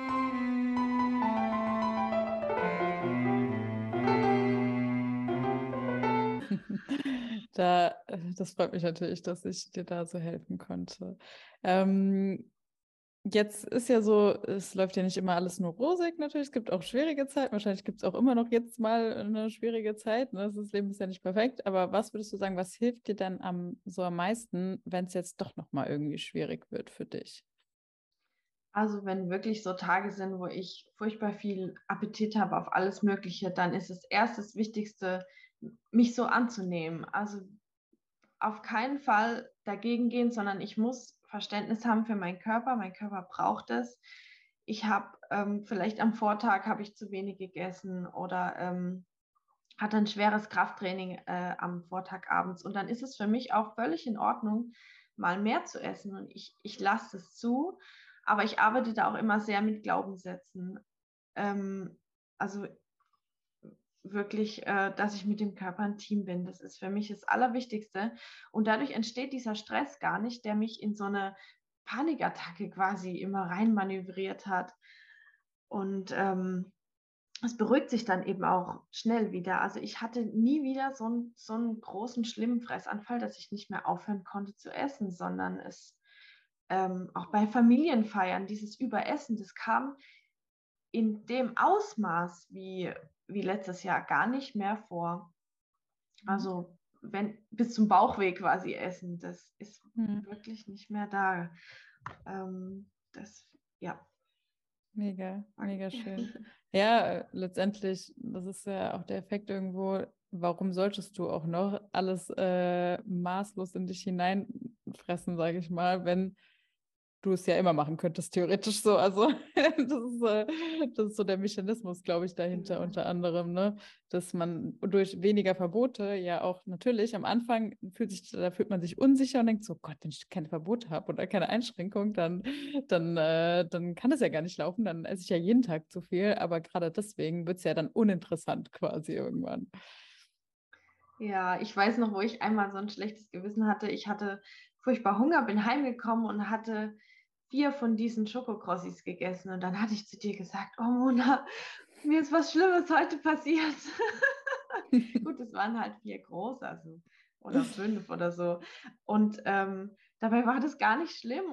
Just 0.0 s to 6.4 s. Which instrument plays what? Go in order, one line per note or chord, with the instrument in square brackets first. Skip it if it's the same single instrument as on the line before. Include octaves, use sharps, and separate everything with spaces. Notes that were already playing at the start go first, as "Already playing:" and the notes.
Already playing: [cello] C4
[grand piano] C6
[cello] B3
[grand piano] B5
B5
[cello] A3 [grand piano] A5
[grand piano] G5
C6
C6
B5
G5
E5
E5
D5
A4
[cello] F3 [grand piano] B4
[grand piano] F4
[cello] B2 [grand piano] F4
[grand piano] G4
[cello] A2
[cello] B2 [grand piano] F4
[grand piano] G4
A4
G4
[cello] C3 [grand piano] F4
[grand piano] G4
[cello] B2 [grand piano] C5
[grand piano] B4
A4